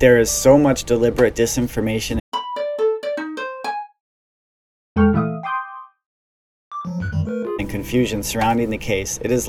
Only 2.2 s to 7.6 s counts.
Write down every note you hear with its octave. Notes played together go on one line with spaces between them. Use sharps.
B5
D5
A4
D5
D#4
C5
G#5
E2 G#3 A4 G5 C#6 F6
A#2 E3 A3 E5 F5 D#6
G5 C6 D6 D#6 G6
D6
F3 F#3
D2 G2 F#6
F#2 D#3 G3
A3 A#4 B4
F4 G#4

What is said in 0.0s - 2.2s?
there is so much deliberate disinformation